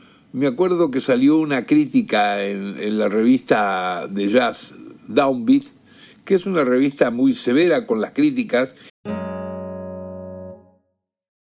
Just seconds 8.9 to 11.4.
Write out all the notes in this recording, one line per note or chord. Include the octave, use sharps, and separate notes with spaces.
F#2 G#3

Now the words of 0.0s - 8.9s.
me acuerdo que salió una crítica en, en la revista de jazz Downbeat, que es una revista muy severa con las críticas